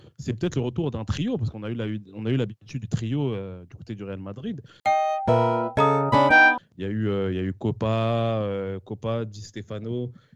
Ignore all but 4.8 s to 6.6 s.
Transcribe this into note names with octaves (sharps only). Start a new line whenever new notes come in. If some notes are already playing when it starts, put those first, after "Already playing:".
D#5 G5
A#2 A#4 B4 E5
C#3 A4 D#5 A#5 D#6
C#3 C#4 D4 B5
B3 D#4 G5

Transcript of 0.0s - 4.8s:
c'est peut-être le retour d'un trio parce qu'on a eu on a eu l'habitude du trio euh, du côté du Real Madrid.